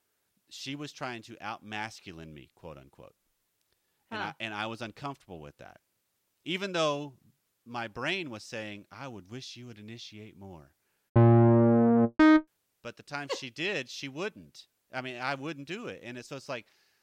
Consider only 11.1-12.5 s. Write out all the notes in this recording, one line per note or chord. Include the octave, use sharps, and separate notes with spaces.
A#2
D#4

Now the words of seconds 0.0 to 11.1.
she was trying to out masculine me quote unquote. And, I, and I was uncomfortable with that. Even though my brain was saying i would wish you would initiate more.